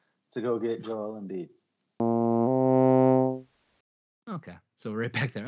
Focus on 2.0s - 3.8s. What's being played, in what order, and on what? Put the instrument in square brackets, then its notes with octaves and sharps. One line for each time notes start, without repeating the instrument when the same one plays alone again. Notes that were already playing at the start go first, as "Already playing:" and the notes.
Already playing: [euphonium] A#2
C3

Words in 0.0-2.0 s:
to go get Joel Embiid.